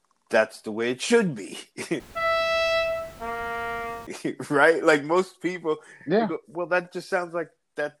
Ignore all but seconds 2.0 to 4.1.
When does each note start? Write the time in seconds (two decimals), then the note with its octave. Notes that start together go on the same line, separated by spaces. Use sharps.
2.17 E5
3.21 A#3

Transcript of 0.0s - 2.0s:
that's the way it should be,